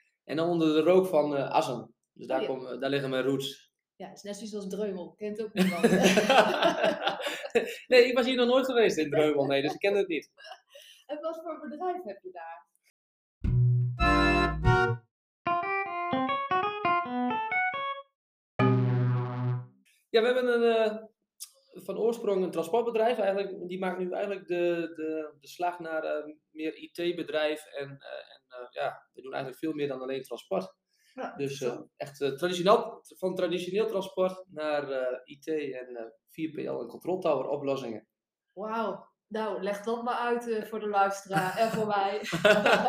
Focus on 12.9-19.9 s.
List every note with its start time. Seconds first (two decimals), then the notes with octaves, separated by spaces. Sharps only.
13.44 B2 G3
14.00 A#1 G2 D#3 F4 E6
14.65 A#2 A#3 F#4 A#4
15.47 F4
15.63 G4
15.86 F4
16.13 C4
16.29 C#5
16.51 F#4
16.63 G#4
16.85 F4
17.05 B3
17.30 A4
17.52 F#5
17.74 C#5
18.59 B2 G3 C4 G4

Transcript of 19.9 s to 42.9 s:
Ja, we hebben een, eh, van oorsprong een transportbedrijf. Eigenlijk, die maakt nu eigenlijk de, de, de slag naar eh, meer IT-bedrijf. En, eh, en ja, we doen eigenlijk veel meer dan alleen transport. Ja, Dus echt traditioneel, van traditioneel transport naar IT en eh 4PL en control tower oplossingen. Wauw, nou leg dat maar uit eh, voor de luisteraar en voor mij.